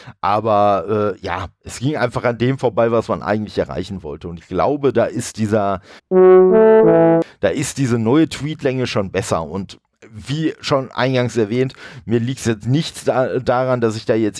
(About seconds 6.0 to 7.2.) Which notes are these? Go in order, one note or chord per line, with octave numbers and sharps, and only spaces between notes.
F#3
A3
E3